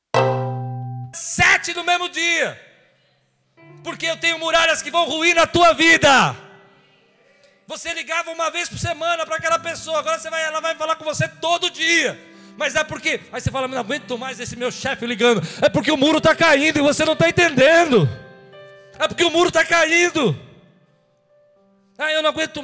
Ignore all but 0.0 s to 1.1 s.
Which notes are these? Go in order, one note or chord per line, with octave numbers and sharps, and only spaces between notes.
B2 G3 C5 E5 G5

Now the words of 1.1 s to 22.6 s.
sete no mesmo dia. Porque eu tenho muralhas que vão ruir na tua vida. Você ligava uma vez por semana para aquela pessoa, agora você vai, ela vai falar com você todo dia. Mas é porque, aí você fala, não aguento mais esse meu chefe ligando. É porque o muro está caindo e você não está entendendo. É porque o muro está caindo. Ah, eu não aguento